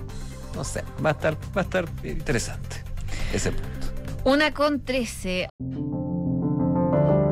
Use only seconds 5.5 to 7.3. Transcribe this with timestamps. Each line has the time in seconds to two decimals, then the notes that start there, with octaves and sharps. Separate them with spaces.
5.60 F1
5.76 D3
5.92 F2
6.09 F3
6.25 F1
6.42 D3
6.59 F2
6.75 F3
6.93 D2 D4
7.08 G3 D4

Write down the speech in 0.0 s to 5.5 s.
no sé, va a estar, va a estar interesante ese punto. Una con 13.